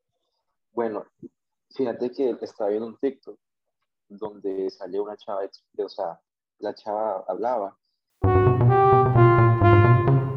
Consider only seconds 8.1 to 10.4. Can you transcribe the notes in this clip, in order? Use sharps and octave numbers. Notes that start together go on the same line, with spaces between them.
G2 F#4
G2
C3
B2
C3 G4
C3
C3
B2 F4
A#2
G#2 F4
G#2
B2
C3
C#3
C3